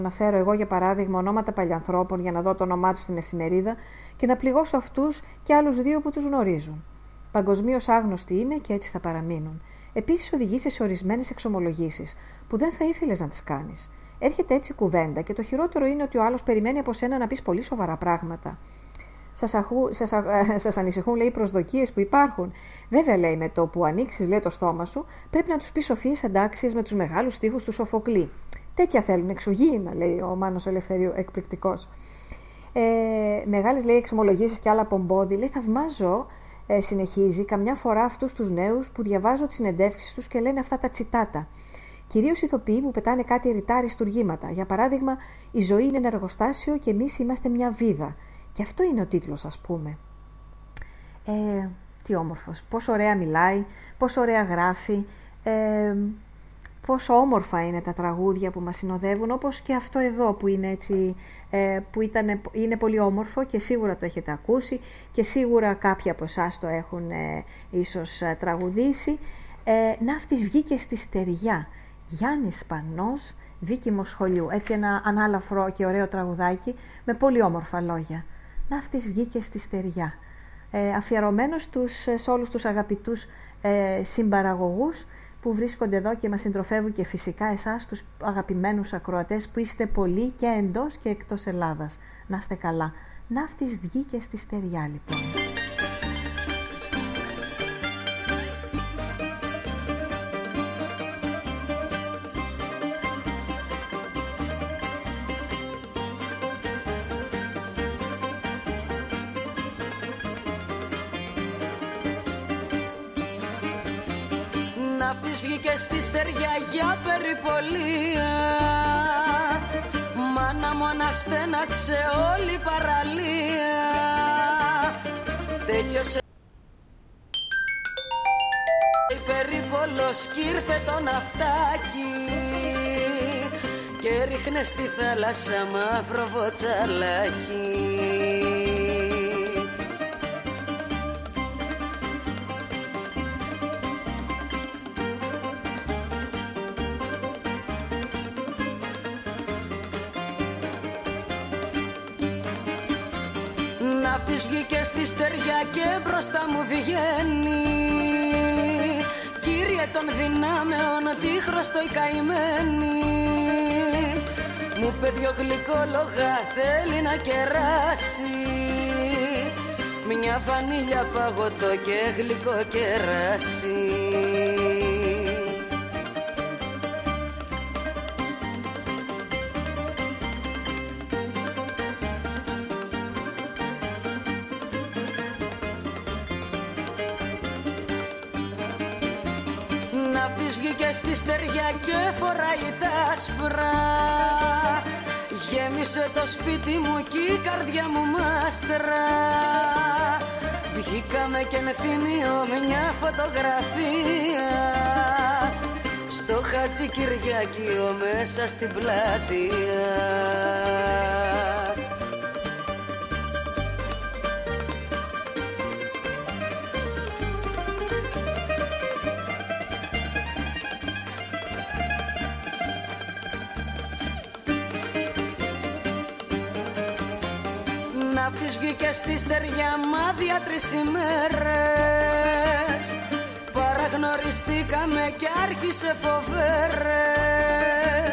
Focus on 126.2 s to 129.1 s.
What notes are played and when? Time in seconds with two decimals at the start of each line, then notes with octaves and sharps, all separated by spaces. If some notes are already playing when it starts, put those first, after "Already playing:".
127.34 G7
127.51 G6
127.68 C#7
127.85 F#6
127.97 C5
128.11 A#5
128.25 G5
128.40 F7
128.52 A6
128.67 E5
128.82 G5
128.94 E6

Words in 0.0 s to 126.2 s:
αναφέρω εγώ, για παράδειγμα, ονόματα παλιανθρώπων για να δω το όνομά τους στην εφημερίδα και να πληγώσω αυτούς και άλλους δύο που τους γνωρίζουν. Παγκοσμίως άγνωστοι είναι και έτσι θα παραμείνουν. Επίσης, οδηγήσει σε ορισμένες εξομολογήσεις που δεν θα ήθελες να τις κάνεις. Έρχεται έτσι κουβέντα και το χειρότερο είναι ότι ο άλλος περιμένει από σένα να πεις πολύ σοβαρά πράγματα. Σας σας, σας ανησυχούν, λέει, οι προσδοκίες που υπάρχουν. Βέβαια, λέει, με το που ανοίξεις, λέει, το στόμα σου, πρέπει να τους πεις σοφίες αντάξιε με τους μεγάλους τείχου του Σοφοκλή. Τέτοια θέλουν, εξωγήινα, λέει ο Μάνος Ελευθερίου, εκπληκτικός. Ε, Μεγάλες, λέει, εξομολογήσεις και άλλα πομπόδι. Λέει, θαυμάζω, ε, συνεχίζει, καμιά φορά αυτούς τους νέους που διαβάζω τις συνεντεύξεις τους και λένε αυτά τα τσιτάτα. Κυρίως ηθοποιοί που πετάνε κάτι ρητά αριστουργήματα. Για παράδειγμα, η ζωή είναι ένα εργοστάσιο και εμείς είμαστε μια βίδα. Και αυτό είναι ο τίτλος ας πούμε. Ε, τι όμορφος, πόσο ωραία μιλάει, πόσο ωραία γράφει, ε, πόσο όμορφα είναι τα τραγούδια που μας συνοδεύουν, όπως και αυτό εδώ που είναι έτσι, ε, που ήταν, είναι πολύ όμορφο και σίγουρα το έχετε ακούσει και σίγουρα κάποιοι από εσάς το έχουν ε, ίσως ε, τραγουδήσει. Ε, ναύτης βγήκε στη στεριά, Γιάννης Σπανός, Βίκυμο σχολείου. Έτσι ένα ανάλαφρο και ωραίο τραγουδάκι με πολύ όμορφα λόγια ναύτης βγήκε στη στεριά. Ε, αφιερωμένος τους, σε όλους τους αγαπητούς ε, συμπαραγωγούς που βρίσκονται εδώ και μας συντροφεύουν και φυσικά εσάς τους αγαπημένους ακροατές που είστε πολλοί και εντός και εκτός Ελλάδας. Να είστε καλά. Ναύτης βγήκε στη στεριά λοιπόν. Βγήκε στη στεριά για περιπολία. Μάνα μου αναστέναξε όλη η παραλία. Τέλειωσε